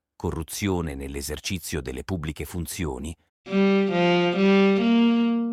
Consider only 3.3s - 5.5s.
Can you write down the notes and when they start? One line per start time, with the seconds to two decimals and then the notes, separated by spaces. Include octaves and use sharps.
3.48 G3
3.92 F3
4.37 G3
4.81 A#3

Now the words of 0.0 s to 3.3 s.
corruzione nell'esercizio delle pubbliche funzioni,